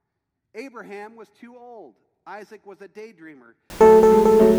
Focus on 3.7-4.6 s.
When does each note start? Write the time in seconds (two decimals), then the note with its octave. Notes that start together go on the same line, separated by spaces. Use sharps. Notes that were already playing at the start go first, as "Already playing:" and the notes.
3.80 F#3 A3 A4
4.03 A4
4.11 G#3
4.25 A4
4.39 F#3 A3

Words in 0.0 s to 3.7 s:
Abraham was too old. Isaac was a daydreamer.